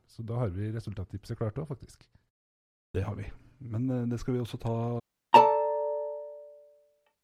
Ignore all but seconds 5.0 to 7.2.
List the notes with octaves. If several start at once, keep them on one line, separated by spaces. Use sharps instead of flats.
A4 D5 A5 A#5